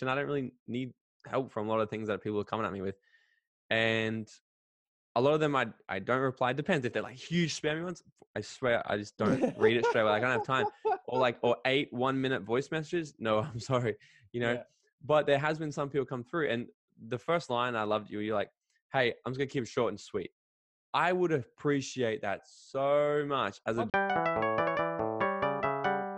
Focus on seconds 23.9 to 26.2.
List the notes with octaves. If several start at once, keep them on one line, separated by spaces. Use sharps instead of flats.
G3 G5
F#5
E3
E5
A2
C#5
E3 D5
C#5
E3 D5
A2
G3 C#5
C#3 D5
C#3 E5
G3 F#5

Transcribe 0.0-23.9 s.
and I don't really need help from a lot of things that people are coming at me with, and a lot of them I I don't reply. Depends if they're like huge spammy ones. I swear I just don't read it straight away. I don't have time. Or like or eight one minute voice messages. No, I'm sorry. You know, Yeah. but there has been some people come through and the first line i loved you you're like hey i'm just gonna keep it short and sweet i would appreciate that so much as a 100%.